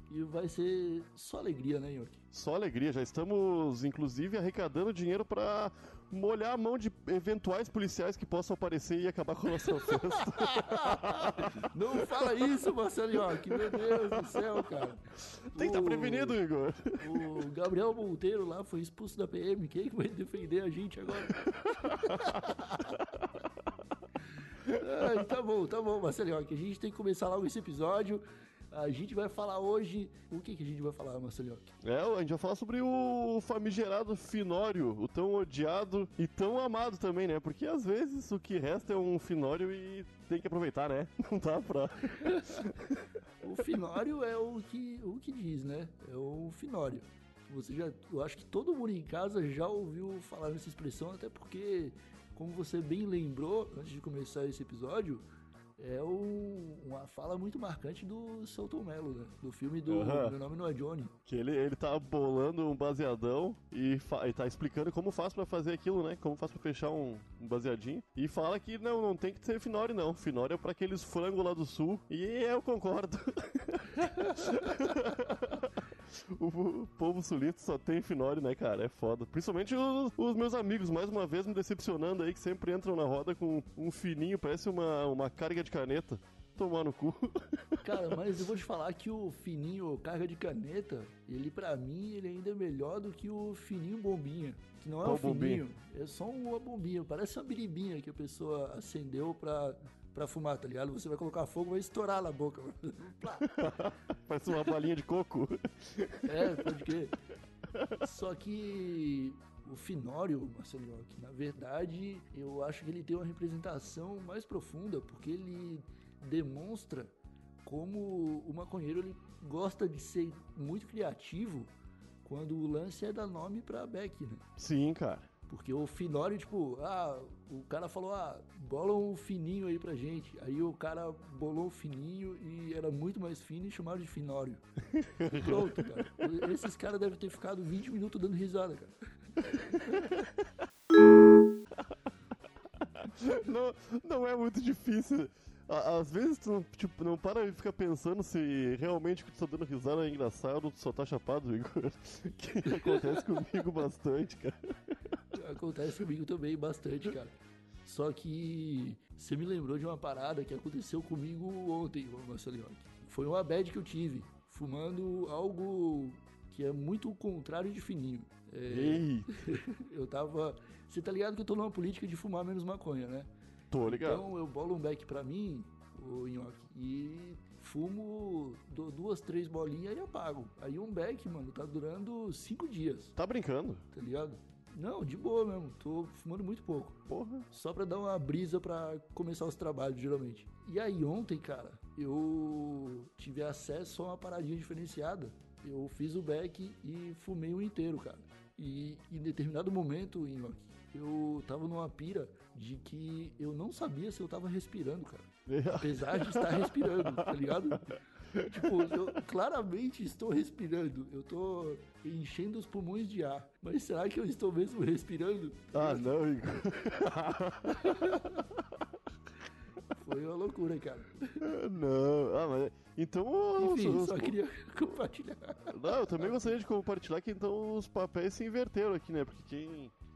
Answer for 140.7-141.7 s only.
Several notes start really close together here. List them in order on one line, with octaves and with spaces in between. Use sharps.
E4 G#4 A3